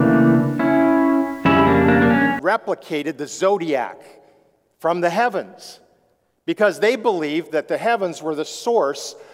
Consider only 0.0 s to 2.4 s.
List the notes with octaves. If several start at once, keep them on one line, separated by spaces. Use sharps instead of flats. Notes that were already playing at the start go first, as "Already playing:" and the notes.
Already playing: C#3 E3 A3 A#3 D4
C#4 E4
F2 C#3 G3 C#4 E4
A#3 D4
A#3 D4
A#3
C#4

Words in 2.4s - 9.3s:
replicated the zodiac from the heavens because they believed that the heavens were the source